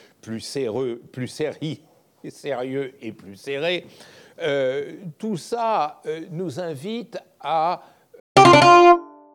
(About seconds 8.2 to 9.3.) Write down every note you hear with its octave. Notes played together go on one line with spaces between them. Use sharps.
G4
F4
D4
F4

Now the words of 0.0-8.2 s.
plus, sérieux, plus sérieux et plus serré. Euh, tout ça euh, nous invite à